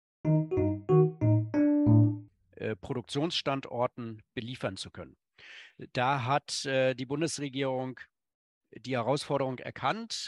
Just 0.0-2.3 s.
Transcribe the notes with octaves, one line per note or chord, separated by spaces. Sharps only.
D#3 D#4
F#4
G2 D#4
D#3 F#4
A2 D#4
D4
A2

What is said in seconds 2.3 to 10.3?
äh, Produktionsstandorten beliefern zu können. Da hat äh, die Bundesregierung die Herausforderung erkannt.